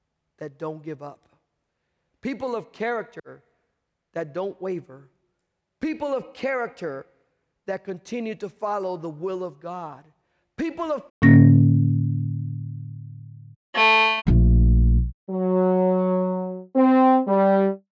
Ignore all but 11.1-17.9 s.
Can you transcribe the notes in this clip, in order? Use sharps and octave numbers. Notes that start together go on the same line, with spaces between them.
A2 D3 A#3 C#4 A#6
A3
A#1 A3
F#3
C4
G3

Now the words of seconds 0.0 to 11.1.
that don't give up, people of character that don't waver, people of character that continue to follow the will of God, people of